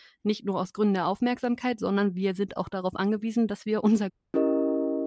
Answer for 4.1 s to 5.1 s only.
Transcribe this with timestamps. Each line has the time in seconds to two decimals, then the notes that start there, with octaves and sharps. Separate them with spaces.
4.34 C#4 E4 G4 A#4 D#5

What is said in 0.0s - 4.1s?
nicht nur aus Gründen der Aufmerksamkeit, sondern wir sind auch darauf angewiesen, dass wir unser